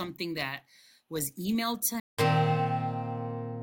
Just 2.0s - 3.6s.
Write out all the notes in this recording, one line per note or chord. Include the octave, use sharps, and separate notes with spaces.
A#2 D#3 C4